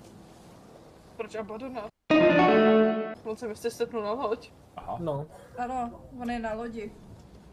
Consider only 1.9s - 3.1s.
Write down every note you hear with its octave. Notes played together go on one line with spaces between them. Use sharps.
D#4
F3
D4
F#4
A3